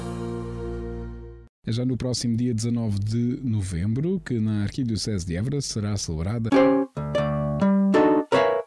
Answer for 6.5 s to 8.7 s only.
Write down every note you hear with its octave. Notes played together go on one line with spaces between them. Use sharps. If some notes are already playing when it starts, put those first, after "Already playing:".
C#4 G4 C5
D2
D2 D5
G3
D4 D#4 F#4 A4
A#4 B4 C#5 E5 F5 G#5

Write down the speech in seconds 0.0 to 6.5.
É já no próximo dia 19 de novembro que na Arquidiocese de Évora será celebrada